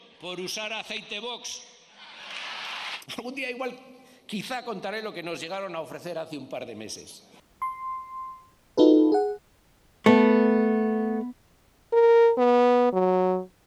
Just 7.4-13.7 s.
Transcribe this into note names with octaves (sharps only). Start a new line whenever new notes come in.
C6
D#4 F4 F#4 A4 B4
G#4 F#5
A3 B3
A#4
B3
F#3